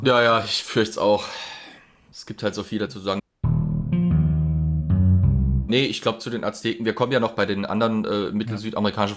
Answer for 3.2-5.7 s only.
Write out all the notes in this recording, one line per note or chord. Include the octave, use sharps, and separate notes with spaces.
D#1
F3
D#2
F#2
C2